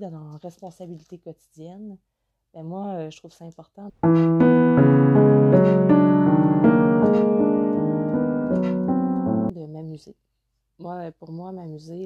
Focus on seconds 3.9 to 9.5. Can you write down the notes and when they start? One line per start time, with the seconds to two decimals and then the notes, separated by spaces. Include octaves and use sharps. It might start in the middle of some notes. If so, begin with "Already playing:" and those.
4.03 E3
4.40 B3
4.77 C#3
5.15 G#3
5.52 F#3
5.89 D4
6.26 D#3
6.64 A#3
7.02 G#3
7.39 D4
7.77 D#3
8.13 B3
8.50 F#3
8.88 C4
9.26 A2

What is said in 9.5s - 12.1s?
de m'amuser. Moi, pour moi, m'amuser,